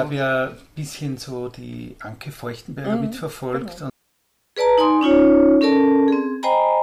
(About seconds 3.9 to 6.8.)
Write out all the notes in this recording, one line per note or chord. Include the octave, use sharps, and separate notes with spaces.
G#4 B4 D5 A5 A#5
D#4 D5 G#5 C6 D#6
C#4 D#4 F4 C#5
C#4 A4 A#4 D5 A5
C4 G#4
C5 D#5 G5 G#5 A#5 B5